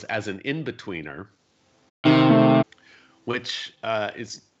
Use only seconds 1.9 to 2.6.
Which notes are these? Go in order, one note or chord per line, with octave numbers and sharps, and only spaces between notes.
C3 D#3
A3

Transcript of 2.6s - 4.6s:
which uh, is